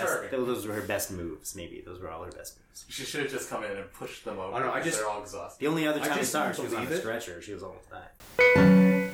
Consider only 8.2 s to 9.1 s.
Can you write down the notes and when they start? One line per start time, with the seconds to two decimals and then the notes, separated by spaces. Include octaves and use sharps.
8.39 B4 C#7
8.55 F#3 C#4 A5